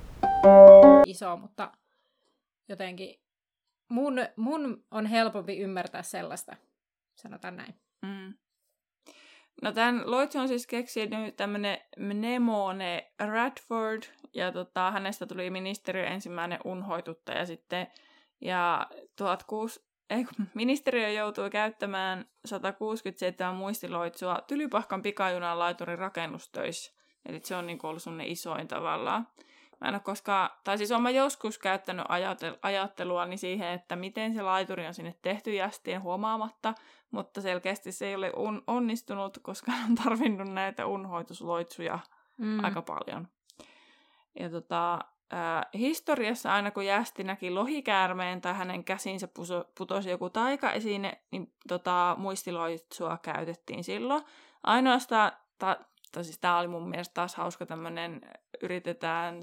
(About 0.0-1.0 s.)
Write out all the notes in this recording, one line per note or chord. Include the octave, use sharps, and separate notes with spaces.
G5
G3
C#6
C#4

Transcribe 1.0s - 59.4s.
iso, mutta jotenkin mun, mun on helpompi ymmärtää sellaista, sanotaan näin. Mm. No tämän loitsu on siis keksinyt tämmönen Mnemone Radford, ja tota, hänestä tuli ministeriö ensimmäinen unhoituttaja sitten, ja 16, ei, ministeriö joutui käyttämään 167 muistiloitsua Tylypahkan pikajunan laiturin rakennustöissä. Eli se on niin ollut semmoinen isoin tavallaan. Mä en ole koskaan, tai siis olen joskus käyttänyt ajattelua niin siihen, että miten se laituri on sinne tehty jästien huomaamatta, mutta selkeästi se ei ole un- onnistunut, koska on tarvinnut näitä unhoitusloitsuja mm. aika paljon. Ja tota, äh, historiassa aina kun jästi näki lohikäärmeen tai hänen käsinsä putosi joku taikaesine, niin tota, muistiloitsua käytettiin silloin. Ainoastaan, ta, ta, siis tämä oli mun mielestä taas hauska tämmöinen, yritetään